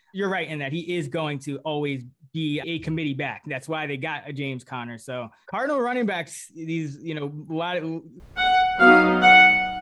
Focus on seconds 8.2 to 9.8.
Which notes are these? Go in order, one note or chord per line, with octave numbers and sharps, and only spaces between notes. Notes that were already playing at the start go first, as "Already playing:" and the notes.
F#5
F#3 B3 D#4 F5
F#5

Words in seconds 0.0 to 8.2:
you're right in that he is going to always be a committee back. That's why they got a James Conner. So Cardinal running backs, these, you know, a lot of